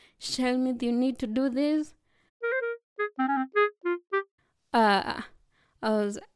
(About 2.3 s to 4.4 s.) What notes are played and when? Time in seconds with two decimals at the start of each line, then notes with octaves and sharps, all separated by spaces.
2.43 A#4
2.52 C5
2.62 A#4
2.99 G#4
3.19 C4
3.28 C#4
3.37 C4
3.56 G#4
3.85 F4
4.13 G4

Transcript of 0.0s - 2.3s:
Shelmith, you need to do this.